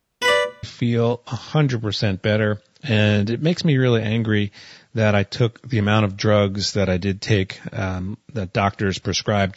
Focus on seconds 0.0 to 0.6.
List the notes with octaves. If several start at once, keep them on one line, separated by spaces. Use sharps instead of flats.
B4 D5 B5